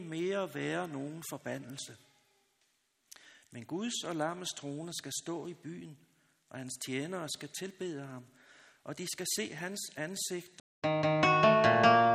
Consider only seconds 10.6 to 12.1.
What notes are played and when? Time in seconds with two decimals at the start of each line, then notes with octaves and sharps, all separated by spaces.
10.84 D#3
11.03 D#3
11.23 F#4
11.43 A3
11.64 A#2
11.83 A#3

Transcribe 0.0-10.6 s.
mere være nogen forbandelse. Men Guds og lammets trone skal stå i byen, og hans tjenere skal tilbede ham, og de skal se hans ansigt